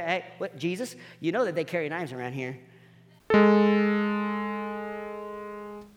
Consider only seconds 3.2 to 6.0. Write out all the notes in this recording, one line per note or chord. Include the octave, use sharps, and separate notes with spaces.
G#3 A4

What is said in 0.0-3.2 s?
Hey, what, Jesus, you know that they carry knives around here.